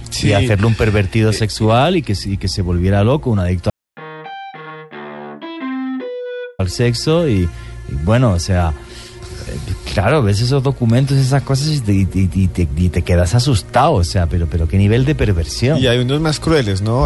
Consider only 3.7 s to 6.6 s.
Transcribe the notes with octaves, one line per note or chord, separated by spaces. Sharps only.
D#3
G5
D#3
D2
E4
C4
B4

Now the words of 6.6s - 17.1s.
al sexo y, bueno, o sea, claro, ves esos documentos, esas cosas y te, quedas asustado, o sea, pero, pero qué nivel de perversión. Y hay unos más crueles, ¿no?